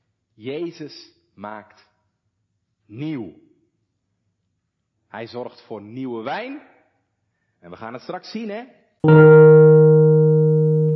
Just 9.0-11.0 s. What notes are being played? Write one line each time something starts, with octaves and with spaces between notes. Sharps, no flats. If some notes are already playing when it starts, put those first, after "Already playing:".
D#3 A#4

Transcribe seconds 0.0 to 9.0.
Jezus maakt nieuw. Hij zorgt voor nieuwe wijn. En we gaan het straks zien, hè?